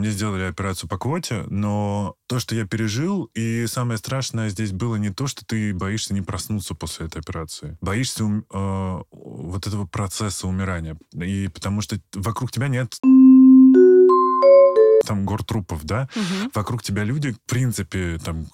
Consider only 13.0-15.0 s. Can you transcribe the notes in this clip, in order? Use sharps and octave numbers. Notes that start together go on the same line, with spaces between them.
C4
F#4
C6
C#5
A4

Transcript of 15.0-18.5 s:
там гор трупов, да? Мгм. Вокруг тебя люди, в принципе, там